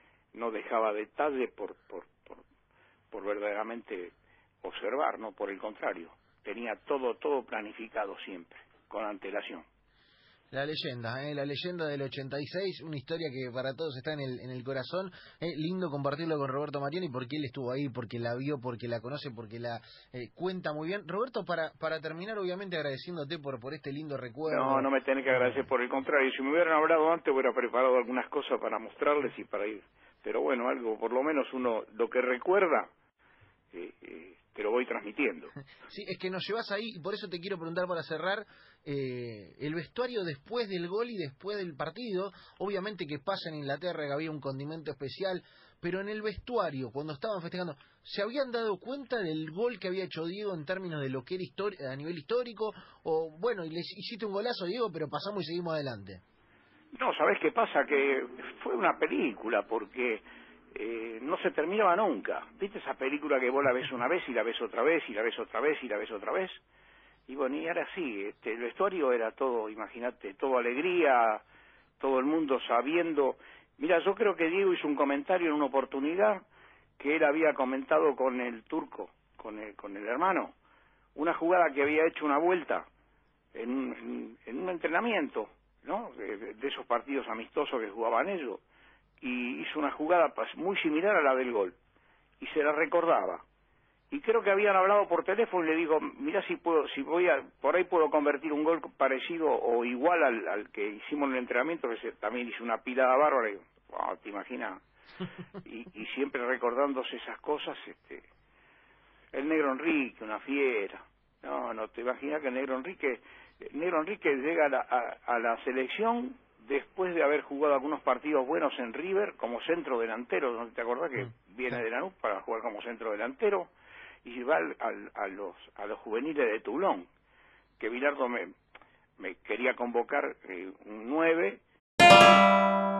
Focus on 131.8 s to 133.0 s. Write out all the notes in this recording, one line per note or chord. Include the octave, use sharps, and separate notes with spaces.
F4
G3
E4